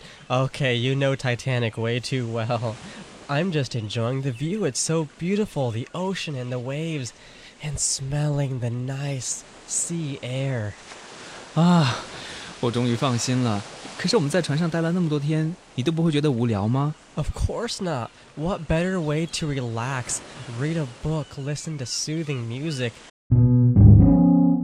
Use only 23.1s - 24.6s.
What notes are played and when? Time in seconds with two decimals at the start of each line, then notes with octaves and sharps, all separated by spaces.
23.31 B2
23.76 G1 D2 G#2 G3
23.98 F3 B3 C#4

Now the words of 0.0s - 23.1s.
Okay, you know Titanic way too well. I'm just enjoying the view. It's so beautiful the ocean and the waves, and smelling the nice sea air. 啊，我终于放心了。可是我们在船上待了那么多天，你都不会觉得无聊吗？Of course not. What better way to relax? Read a book, listen to soothing music